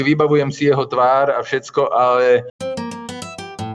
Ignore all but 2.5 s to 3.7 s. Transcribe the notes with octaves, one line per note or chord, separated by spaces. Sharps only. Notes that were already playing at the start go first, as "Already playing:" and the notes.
C4
A#3
A#3
B3
E5
G4
A2